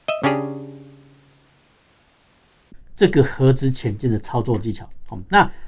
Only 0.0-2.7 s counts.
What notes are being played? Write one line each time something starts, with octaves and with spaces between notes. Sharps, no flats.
D#5 E5
C#3 C#4 D4 G4 G#4